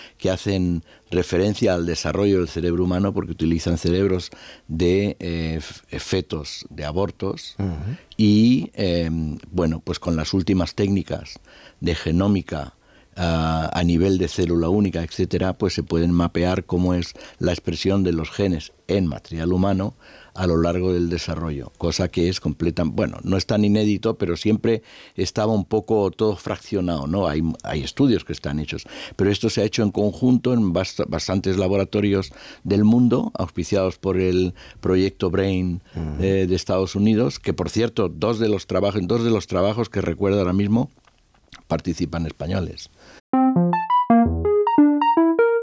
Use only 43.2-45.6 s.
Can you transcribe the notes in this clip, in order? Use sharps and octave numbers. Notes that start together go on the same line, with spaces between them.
C4
F3
A5
B5
A#3
E2
G#4
A#5
D4
A#5
E4
A#4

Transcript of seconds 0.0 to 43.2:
que hacen referencia al desarrollo del cerebro humano porque utilizan cerebros de eh, fetos, de abortos, y em, bueno, pues con las últimas técnicas de genómica a nivel de célula única, etcétera, pues se pueden mapear cómo es la expresión de los genes en material humano a lo largo del desarrollo, cosa que es completa, bueno, no es tan inédito, pero siempre estaba un poco todo fraccionado, ¿no? Hay, hay estudios que están hechos, pero esto se ha hecho en conjunto en bastantes laboratorios del mundo, auspiciados por el proyecto Brain eh, de Estados Unidos, que por cierto, dos de los trabajos, dos de los trabajos que recuerdo ahora mismo participan españoles.